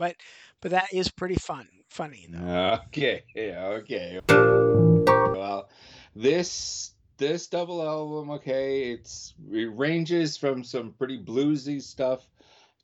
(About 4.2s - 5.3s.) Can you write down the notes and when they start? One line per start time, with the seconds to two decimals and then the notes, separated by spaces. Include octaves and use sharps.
4.29 A#2 F3 D4 G4
4.74 A2 E3
5.07 G4 C5 A#5 C#6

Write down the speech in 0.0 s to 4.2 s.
But but that is pretty fun, funny though. Okay. Yeah, okay.